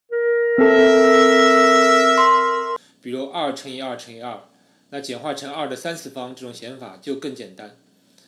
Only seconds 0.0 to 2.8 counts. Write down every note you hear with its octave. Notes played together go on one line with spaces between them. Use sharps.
A#4
C4 A4 E5
C6